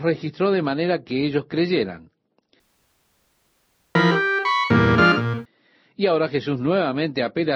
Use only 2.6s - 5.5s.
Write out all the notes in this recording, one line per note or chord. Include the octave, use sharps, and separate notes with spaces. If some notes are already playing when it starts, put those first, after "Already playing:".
E3 F3 A#4 B5
G4
B5 C#6
E2 G2 A#2 A#3
F3 G#3 D4 F4 F6
A#2